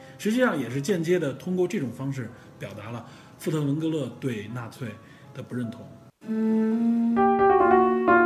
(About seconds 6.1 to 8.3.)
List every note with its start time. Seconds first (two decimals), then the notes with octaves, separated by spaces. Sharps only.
6.25 A3
6.71 A#3
7.16 G4
7.39 G4
7.50 F#4
7.60 A#3 F4
7.71 F#4
8.08 F4